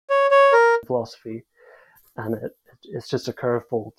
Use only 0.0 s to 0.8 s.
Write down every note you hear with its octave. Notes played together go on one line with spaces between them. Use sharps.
C#5
C#5
A#4